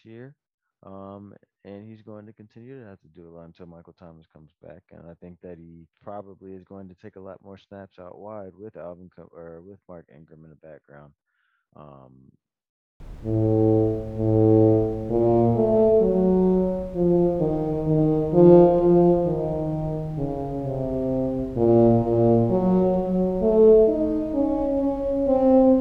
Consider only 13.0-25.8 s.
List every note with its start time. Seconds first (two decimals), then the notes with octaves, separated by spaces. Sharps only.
13.24 A2
14.17 A2
15.10 A#2
15.55 A3
16.01 F#3
16.95 F3
17.40 D#3
17.87 D#3
18.34 F3
18.80 F3
19.25 D#3
20.17 C#3
20.64 C3
21.57 A#2
22.03 A#2
22.50 F#3
22.95 F#3
23.41 A3
23.88 D#4
24.34 C#4
24.80 C#4
25.27 C4